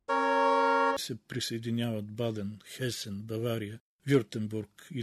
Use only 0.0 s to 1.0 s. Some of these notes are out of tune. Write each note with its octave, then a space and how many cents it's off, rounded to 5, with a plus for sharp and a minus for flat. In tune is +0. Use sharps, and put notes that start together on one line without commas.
C4 +45 A#4 -10 C#5 +0